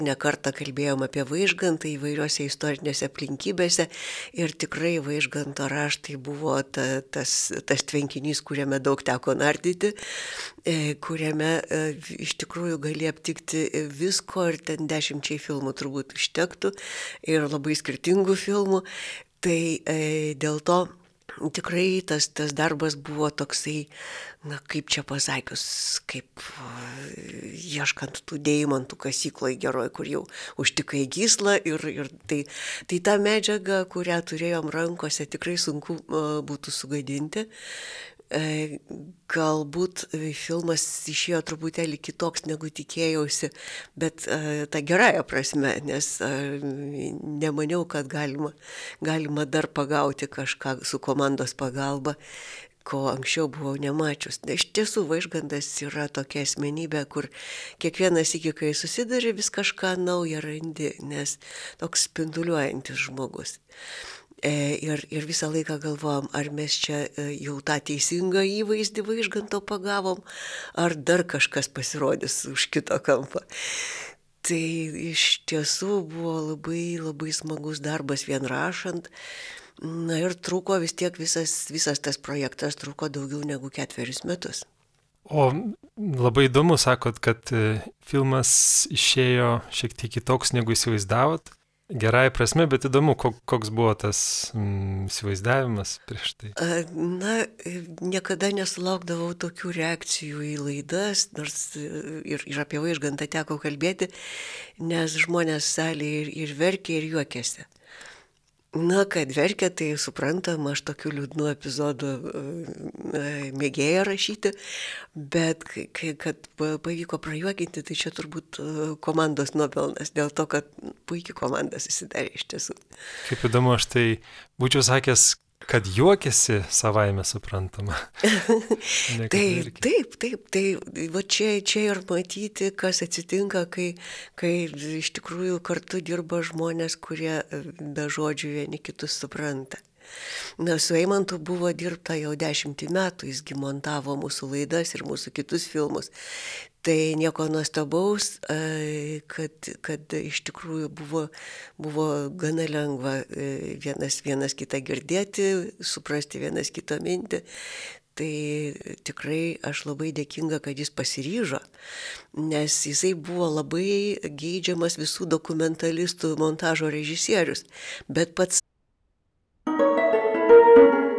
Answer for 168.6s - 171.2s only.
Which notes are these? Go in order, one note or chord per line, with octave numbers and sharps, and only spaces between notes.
D#4
C#5
E5
A4
E4
A#4
C#4
G#4